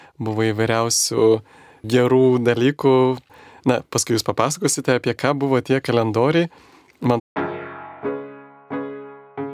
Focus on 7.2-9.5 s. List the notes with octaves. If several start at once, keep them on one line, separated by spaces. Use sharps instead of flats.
G#1 F#2 C#3 F3
C#3 G#3 C#4 G#4 B4
C#3 G#3 C#4 G#4 B4
C#3